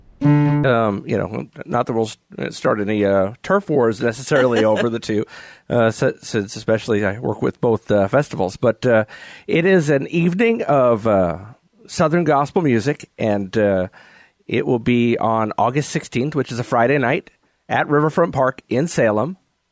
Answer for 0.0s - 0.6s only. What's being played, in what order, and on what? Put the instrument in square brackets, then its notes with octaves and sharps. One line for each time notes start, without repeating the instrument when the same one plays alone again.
[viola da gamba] D3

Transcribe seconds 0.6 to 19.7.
Um, you know, not that we'll start any uh, turf wars necessarily over the two, uh, since especially I work with both uh, festivals. But uh, it is an evening of uh, Southern gospel music, and uh, it will be on August 16th, which is a Friday night at Riverfront Park in Salem.